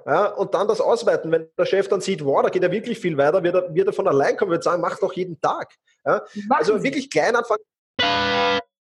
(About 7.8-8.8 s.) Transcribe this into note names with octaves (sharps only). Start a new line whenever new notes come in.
B4 F5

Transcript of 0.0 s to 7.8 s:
Ja, und dann das ausweiten. Wenn der Chef dann sieht, wow, da geht ja wirklich viel weiter, wird er, wird er von allein kommen, wird sagen, mach doch jeden Tag. Ja, also wirklich klein anfangen.